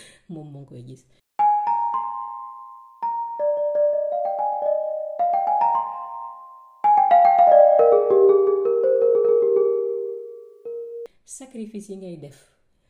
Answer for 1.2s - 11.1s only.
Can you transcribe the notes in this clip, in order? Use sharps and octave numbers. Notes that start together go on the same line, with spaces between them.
G#5
A#5
C6
A#5
D5
D5
D5
D#5
F5
G5
G#5
G5
D5
D#5
F5
G5
G#5
A#5
C6
G#5
G5
F5
G5
F5
D#5
D5
A#4
G#4
G4
G#4
G#4
A#4
C5
A#4
G#4
A#4
G#4
G4
G#4
A#4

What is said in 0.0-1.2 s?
moom moo ngi koy gis.